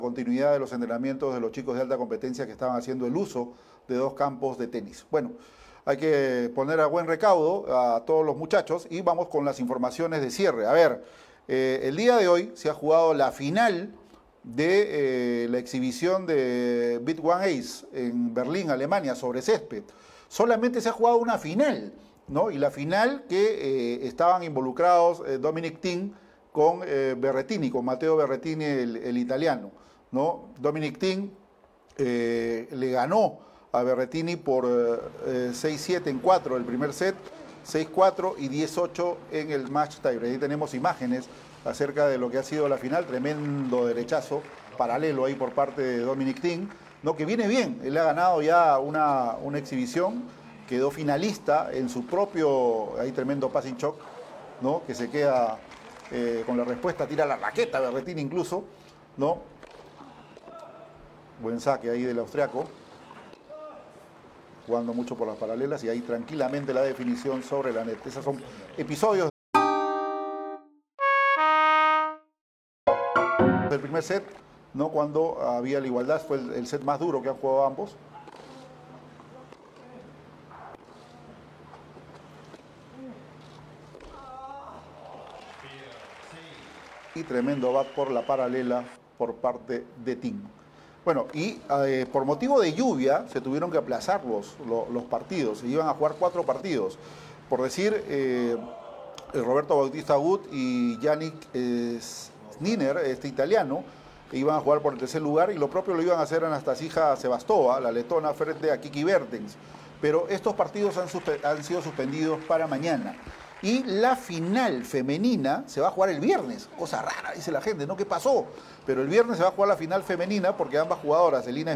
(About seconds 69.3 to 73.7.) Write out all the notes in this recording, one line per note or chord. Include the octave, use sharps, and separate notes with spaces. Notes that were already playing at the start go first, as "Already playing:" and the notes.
D4 D#4 G4 A5 D#6
C#5
D#4
B4 C#5 F5 G#5 C6
E5 A5 C#6 D6 F6
A1 F#2 C4 C5 F#5 F#6